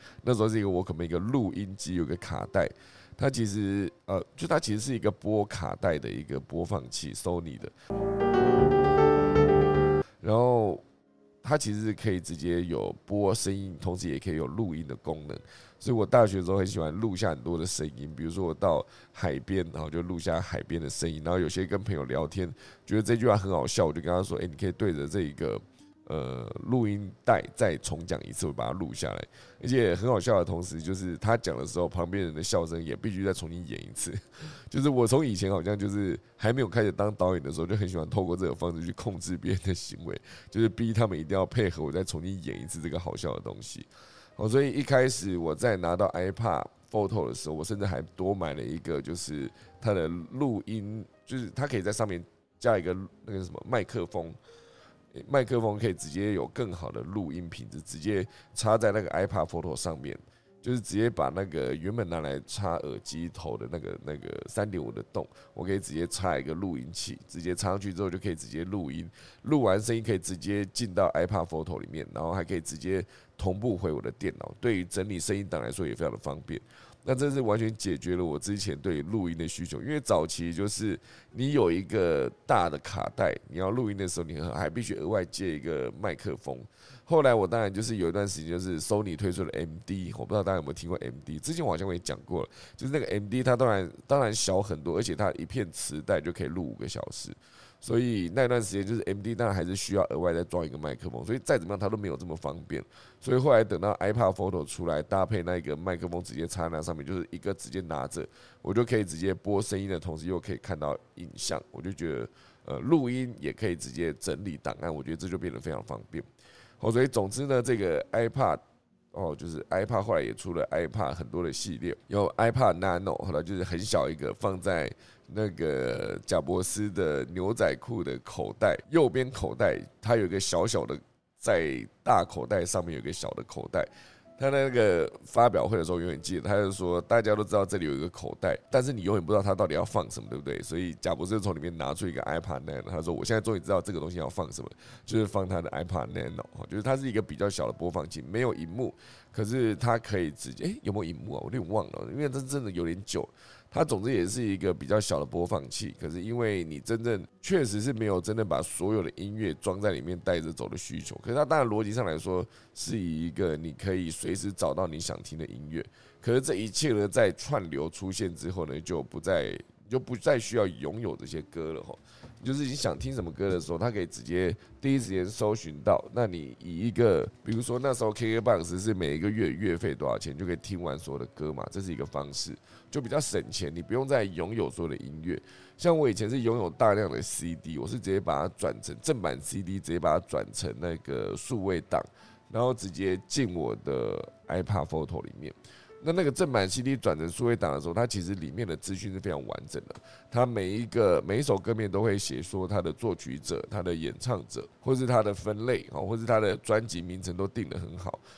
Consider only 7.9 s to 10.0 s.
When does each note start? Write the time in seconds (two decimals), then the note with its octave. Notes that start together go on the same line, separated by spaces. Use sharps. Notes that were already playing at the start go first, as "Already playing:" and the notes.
Already playing: A1 G3
8.00 G3
8.20 A#3 G4
8.34 F#4
8.40 A#1
8.46 G4
8.58 D2 G4
8.71 G4
8.78 D2
8.84 G4
8.97 D3 A4
9.16 G3
9.35 D2 A4
9.48 G4
9.55 D2
9.61 G4
9.74 D2 G4